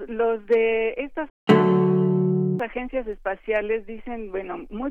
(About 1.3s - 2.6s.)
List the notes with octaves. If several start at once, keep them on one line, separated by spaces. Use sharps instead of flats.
D3 F#3 A3